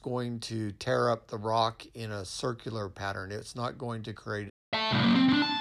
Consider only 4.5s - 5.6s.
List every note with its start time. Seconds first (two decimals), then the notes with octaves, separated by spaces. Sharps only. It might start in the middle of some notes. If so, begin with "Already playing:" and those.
4.73 E5 A5
4.91 C2 A2
5.04 F#3 A#3
5.15 C4
5.29 C4 D4
5.42 A5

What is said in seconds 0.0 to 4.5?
going to tear up the rock in a circular pattern. It's not going to create